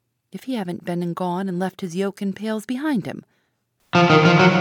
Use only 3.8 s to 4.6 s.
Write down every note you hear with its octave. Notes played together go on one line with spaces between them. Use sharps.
F3
D#3
F3
F#3